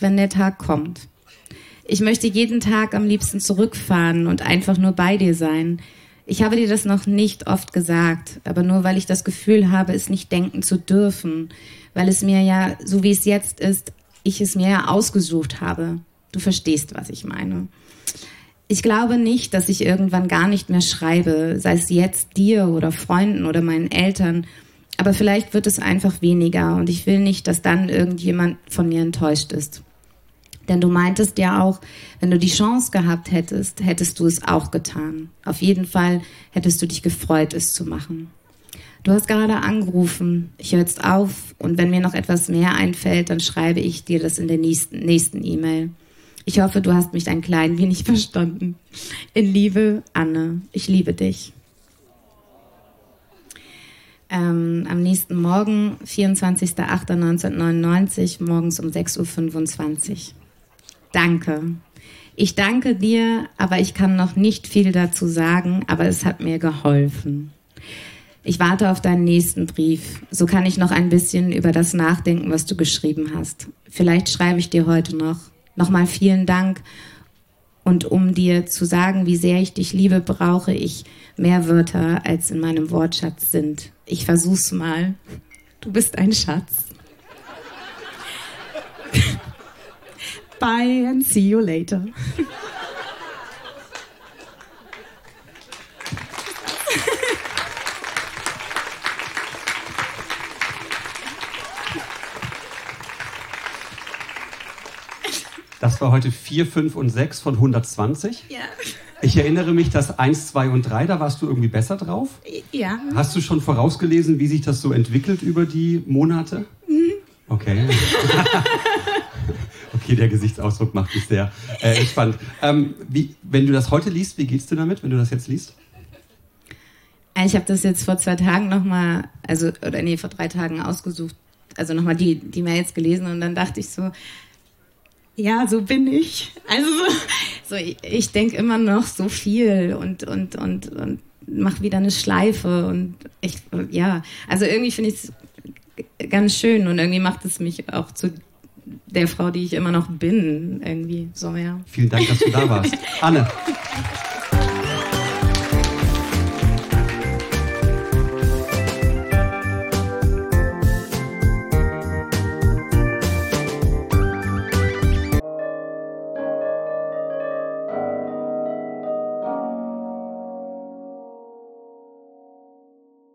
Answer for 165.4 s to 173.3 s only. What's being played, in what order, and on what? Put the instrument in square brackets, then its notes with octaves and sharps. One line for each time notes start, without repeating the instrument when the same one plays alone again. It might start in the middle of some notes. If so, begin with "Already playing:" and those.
Already playing: [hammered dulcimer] D#3 G#3 C#4
[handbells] D5
[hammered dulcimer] D#3 G#3 C#4 [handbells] C#5
[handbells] D5
D5
D#5
C#5
D5
D#5
[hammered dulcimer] G#2 D#3 G3 B3 [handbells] E5
[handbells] D#5
E5
D#5
[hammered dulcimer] F#3 A#3 C#4